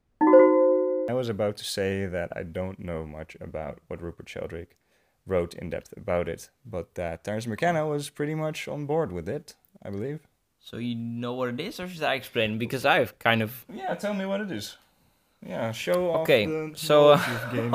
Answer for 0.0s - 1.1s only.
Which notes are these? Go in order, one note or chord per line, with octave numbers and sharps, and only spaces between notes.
D#4
F#4
C5
F#4